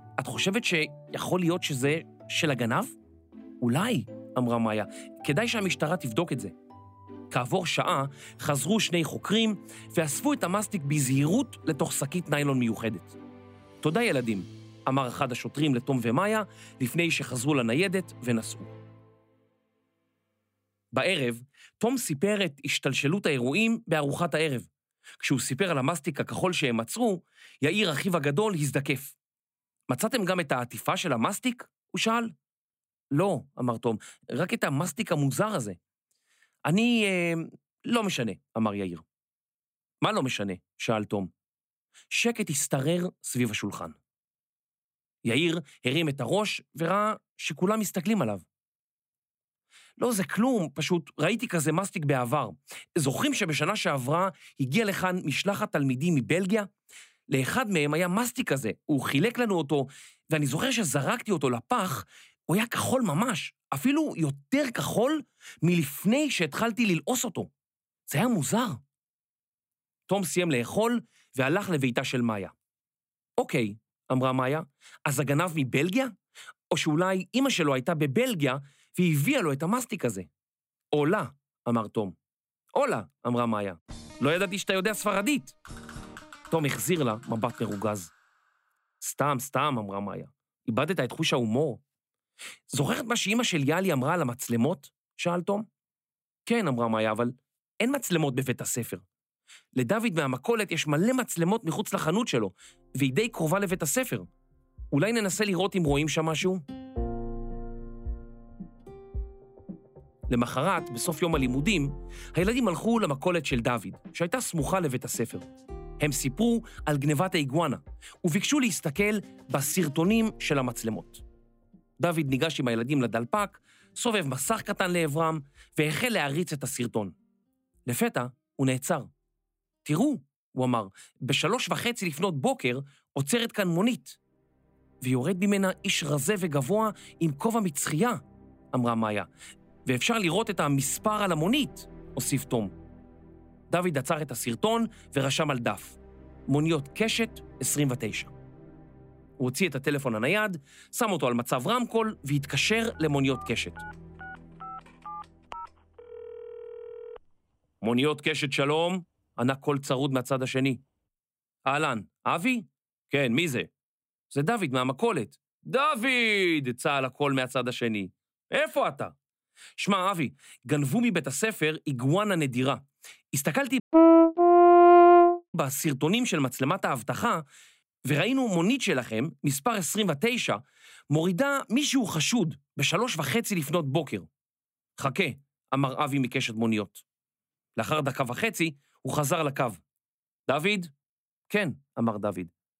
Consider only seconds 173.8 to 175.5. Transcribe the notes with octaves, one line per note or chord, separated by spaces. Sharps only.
E4
F4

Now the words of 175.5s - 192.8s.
בסרטונים של מצלמת האבטחה, וראינו מונית שלכם, מספר 29, מורידה מישהו חשוד בשלוש וחצי לפנות בוקר. חכה, אמר אבי מקשת מוניות. לאחר דקה וחצי, הוא חזר לקו. דוד? כן, אמר דוד.